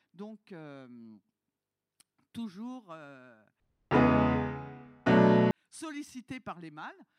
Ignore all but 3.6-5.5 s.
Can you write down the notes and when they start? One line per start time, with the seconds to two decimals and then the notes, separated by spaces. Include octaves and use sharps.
3.91 E2 C#3 G#3 B3
5.06 B2 F#3 A3 D4